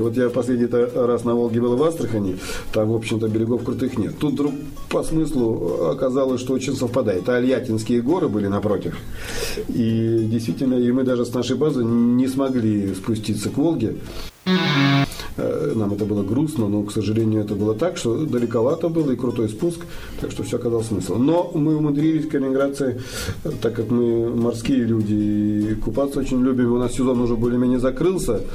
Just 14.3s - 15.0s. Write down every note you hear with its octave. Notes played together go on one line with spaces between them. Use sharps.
F#3
E3
D3
C#3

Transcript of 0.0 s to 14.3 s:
Вот я последний раз на Волге был в Астрахани, там, в общем-то, берегов крутых нет. Тут вдруг по смыслу оказалось, что очень совпадает. Альятинские горы были напротив. И действительно, и мы даже с нашей базы не смогли спуститься к Волге.